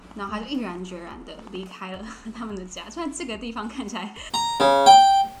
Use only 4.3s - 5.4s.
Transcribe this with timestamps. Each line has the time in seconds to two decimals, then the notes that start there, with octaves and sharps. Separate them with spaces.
4.34 A#5
4.60 C#3
4.86 G5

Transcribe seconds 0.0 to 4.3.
然后他就毅然决然的离开了 他们的家。虽然这个地方看起来